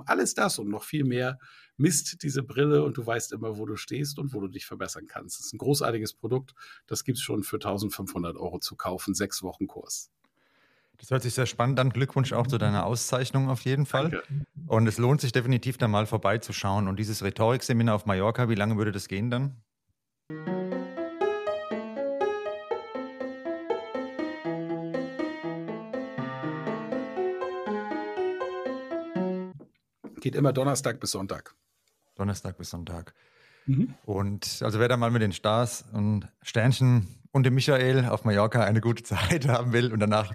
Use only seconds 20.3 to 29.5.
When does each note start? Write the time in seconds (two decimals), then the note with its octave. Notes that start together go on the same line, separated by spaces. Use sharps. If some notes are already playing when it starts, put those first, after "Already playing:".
Already playing: D#3
20.47 F#3
20.72 C4
20.97 E4
21.21 G#4
21.47 D#5
21.71 A3
21.96 C#4
22.21 G#4
22.45 D#5
22.71 A4
22.95 C4
23.20 C4
23.45 E4
23.70 A4
23.94 C4
24.19 D#4
24.45 E3
24.69 E3
24.94 C4
25.19 D#4
25.43 E3
25.68 A3
25.93 C4
26.18 C3
26.43 D#3
26.67 A3
26.92 C4
27.16 F#4
27.41 C5
27.66 G#3
27.91 D#4
28.17 F#4
28.40 C5
28.66 C4
28.91 E4
29.15 F#3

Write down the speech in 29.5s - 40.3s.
Geht immer Donnerstag bis Sonntag. Donnerstag bis Sonntag. Mhm. Und also wer da mal mit den Stars und Sternchen und dem Michael auf Mallorca eine gute Zeit haben will und danach ja.